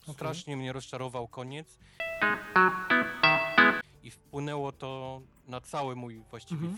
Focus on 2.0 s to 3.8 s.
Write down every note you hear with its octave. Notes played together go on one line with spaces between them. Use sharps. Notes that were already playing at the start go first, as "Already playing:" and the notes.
Already playing: E5
G#3 D#4
F#3
B3 E4
D#3 E5
G#3 B3 E4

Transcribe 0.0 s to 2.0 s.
Strasznie mnie rozczarował koniec